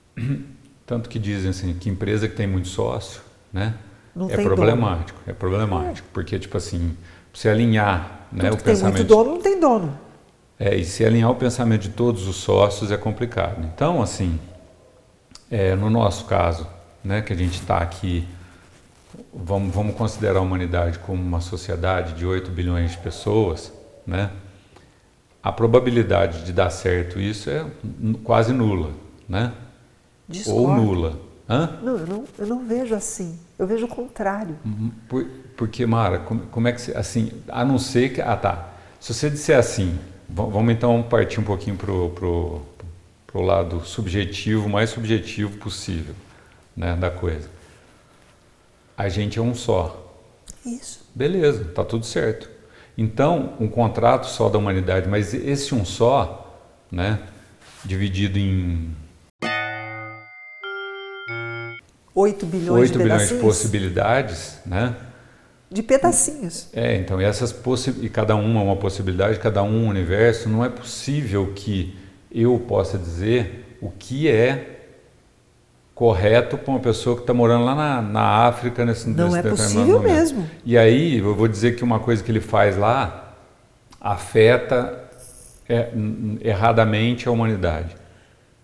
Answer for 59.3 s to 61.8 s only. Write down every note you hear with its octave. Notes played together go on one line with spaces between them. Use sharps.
A2 D#5 F#5 A5 C7
G4 F6
A#2 C#7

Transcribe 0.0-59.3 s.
Tanto que dizem assim, que empresa que tem muito sócio, né, Não é problemático, é problemático, porque tipo assim, você alinhar, né, tudo o que tem pensamento muito dono não tem dono. é, e se alinhar o pensamento de todos os sócios é complicado. Então, assim, é, no nosso caso, né, que a gente está aqui, vamos, vamos considerar a humanidade como uma sociedade de 8 bilhões de pessoas, né, a probabilidade de dar certo isso é quase nula, né? Ou Discordo. nula. Hã? Não, eu não, eu não vejo assim. Eu vejo o contrário. Por- porque, Mara, como, como é que você, assim, a não ser que, ah tá, se você disser assim, va- vamos então partir um pouquinho pro, pro, pro lado subjetivo, mais subjetivo possível, né, da coisa. A gente é um só, Isso. beleza, tá tudo certo. Então, um contrato só da humanidade, mas esse um só, né, dividido em